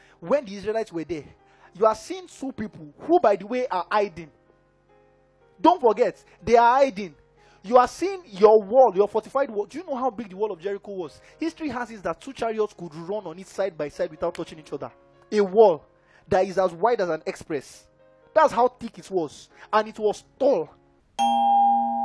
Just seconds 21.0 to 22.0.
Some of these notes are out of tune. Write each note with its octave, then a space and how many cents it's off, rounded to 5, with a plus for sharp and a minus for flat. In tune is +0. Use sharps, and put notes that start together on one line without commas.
A#3 +15 E5 +45 G5 +45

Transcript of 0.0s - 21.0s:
when the Israelites were there. You are seeing two people who, by the way, are hiding. Don't forget, they are hiding. you are seeing your wall, your fortified wall. Do you know how big the wall of Jericho was? History has it that two chariots could run on it side by side without touching each other. A wall that is as wide as an express. That's how thick it was. And it was tall.